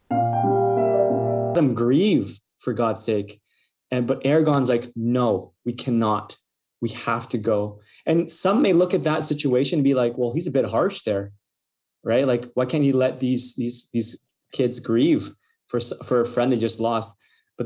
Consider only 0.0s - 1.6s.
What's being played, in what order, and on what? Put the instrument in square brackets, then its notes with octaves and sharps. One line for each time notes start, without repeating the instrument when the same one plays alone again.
[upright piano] A#2 F5
G5
G3
F5
A#3 E5
D5
A#2
E5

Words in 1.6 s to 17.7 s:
them grieve for god's sake. And but aragorn's like no we cannot. We have to go. And some may look at that situation and be like well he's a bit harsh there right? Like why can't he let these these these kids grieve for for a friend they just lost? But